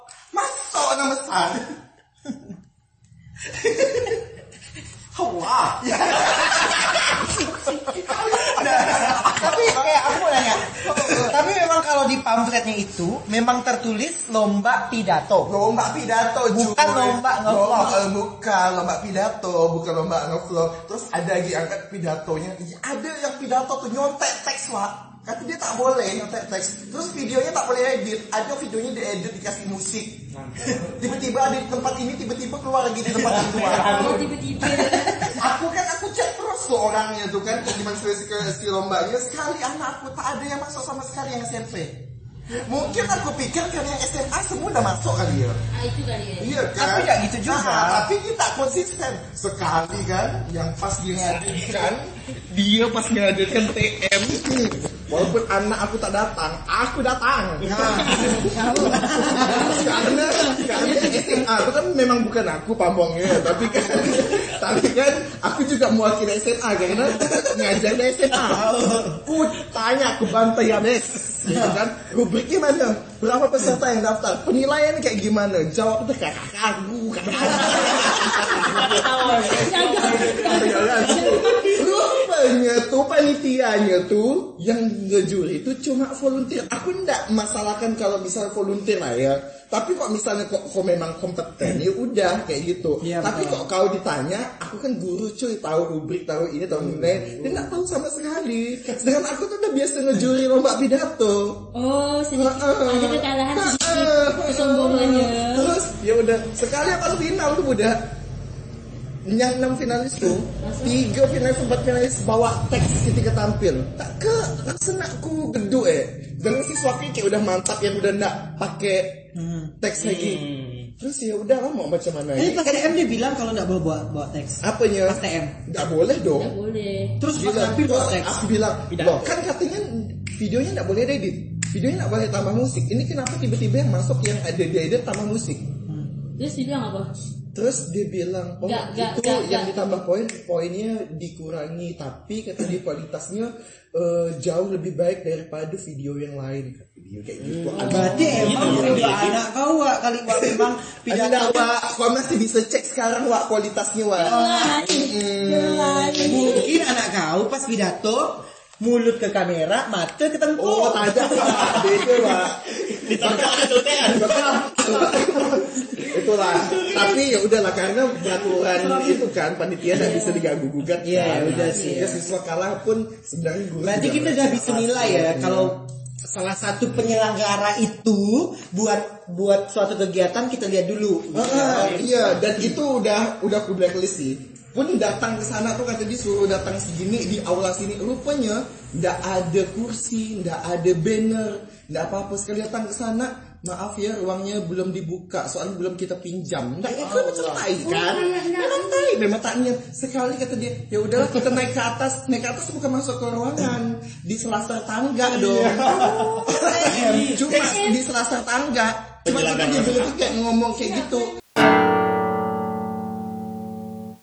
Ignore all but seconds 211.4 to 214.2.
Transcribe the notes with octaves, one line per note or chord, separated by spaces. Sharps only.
F#2 A2 C#3 A3 A#3 D4